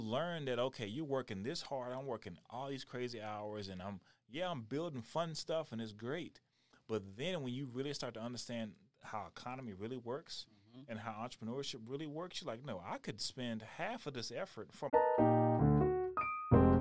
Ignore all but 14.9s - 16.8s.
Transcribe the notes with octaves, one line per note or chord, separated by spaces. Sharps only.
A#4 B4 D#5 A5 A#5
A#2 D#4 G4
D2 D3
F#4
D#6 D7
F1 G#3 C4